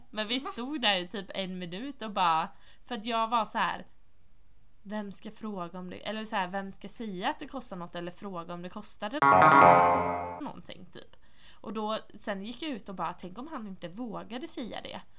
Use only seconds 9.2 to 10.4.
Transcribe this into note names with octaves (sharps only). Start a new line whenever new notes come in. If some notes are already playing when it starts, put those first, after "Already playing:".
C#3
F#2
D#3
C#3
F2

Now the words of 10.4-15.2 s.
någonting typ. Och då, sen gick jag ut och bara, tänk om han inte vågade säga det.